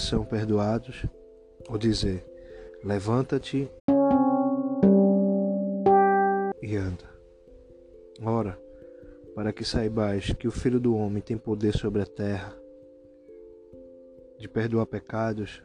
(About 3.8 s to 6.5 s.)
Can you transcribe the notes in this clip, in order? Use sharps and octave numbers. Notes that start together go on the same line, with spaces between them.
C#4
C4
G3
G4